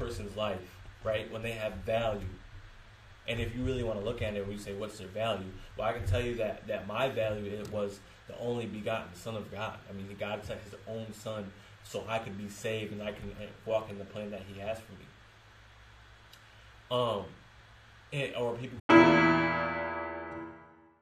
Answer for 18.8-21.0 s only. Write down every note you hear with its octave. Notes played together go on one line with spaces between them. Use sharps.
E2 A#2 E4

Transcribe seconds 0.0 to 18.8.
person's life, right? When they have value, and if you really want to look at it, we say, what's their value? Well, I can tell you that, that my value it was the only begotten Son of God. I mean, God sent His own Son so I could be saved and I can walk in the plan that He has for me. Um, and, or people